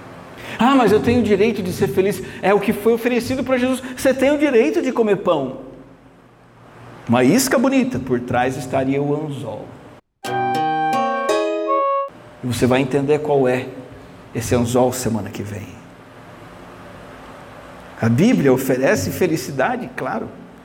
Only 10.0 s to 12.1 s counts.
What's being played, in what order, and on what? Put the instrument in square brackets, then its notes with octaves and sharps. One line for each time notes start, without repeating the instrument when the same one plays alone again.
[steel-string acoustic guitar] G2 B2 [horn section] G5
[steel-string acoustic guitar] D#3
[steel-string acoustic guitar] A#3 C4 [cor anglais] C#5
[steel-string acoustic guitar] E4 G#4 D#5
[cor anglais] C#5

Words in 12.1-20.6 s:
E você vai entender qual é esse anzol semana que vem. A Bíblia oferece felicidade, claro,